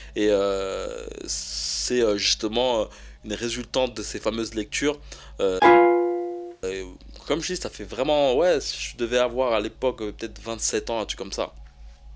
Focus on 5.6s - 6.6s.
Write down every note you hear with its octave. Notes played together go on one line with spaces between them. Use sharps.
F4 B4 F5 G#5